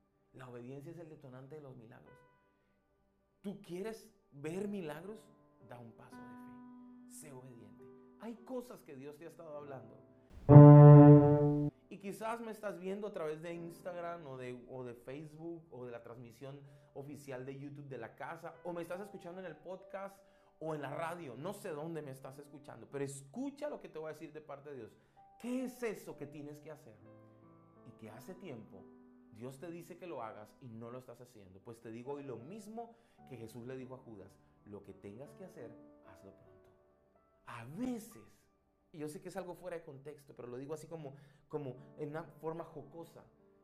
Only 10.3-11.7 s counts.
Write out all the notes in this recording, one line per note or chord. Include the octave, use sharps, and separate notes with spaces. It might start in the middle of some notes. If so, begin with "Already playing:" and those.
D3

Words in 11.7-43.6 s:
y quizás me estás viendo a través de Instagram o de, o de Facebook o de la transmisión oficial de YouTube de la casa o me estás escuchando en el podcast o en la radio. No sé dónde me estás escuchando, pero escucha lo que te voy a decir de parte de Dios. ¿Qué es eso que tienes que hacer? Y que hace tiempo Dios te dice que lo hagas y no lo estás haciendo. Pues te digo hoy lo mismo que Jesús le dijo a Judas. Lo que tengas que hacer, hazlo pronto. A veces y yo sé que es algo fuera de contexto, pero lo digo así como, como en una forma jocosa.